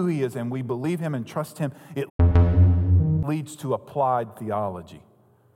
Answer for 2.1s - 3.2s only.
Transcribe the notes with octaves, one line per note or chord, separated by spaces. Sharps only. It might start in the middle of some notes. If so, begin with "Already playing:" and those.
F2
F2
F#2
F2
F#2
D#3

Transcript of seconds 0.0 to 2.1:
he is and we believe him and trust him, it